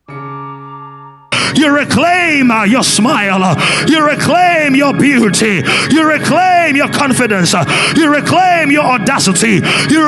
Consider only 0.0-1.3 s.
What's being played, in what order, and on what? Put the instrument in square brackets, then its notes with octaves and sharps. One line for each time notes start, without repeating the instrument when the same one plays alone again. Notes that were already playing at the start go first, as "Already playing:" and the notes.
[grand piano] C#3 C#7 [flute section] A5 A#5 D6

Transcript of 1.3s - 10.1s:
You reclaim uh, your smile, uh, you reclaim your beauty, you reclaim your confidence, uh, you reclaim your audacity, you